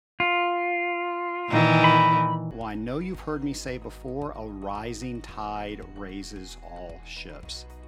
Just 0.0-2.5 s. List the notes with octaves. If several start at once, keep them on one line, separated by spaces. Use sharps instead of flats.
F4
A#2 D#3 E3
B5